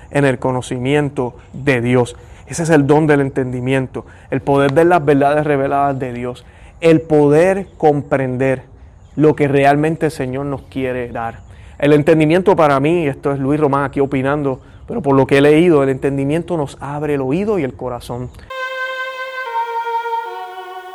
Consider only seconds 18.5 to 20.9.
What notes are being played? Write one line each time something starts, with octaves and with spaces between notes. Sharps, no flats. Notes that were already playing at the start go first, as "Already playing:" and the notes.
Already playing: C5
A#4
F#4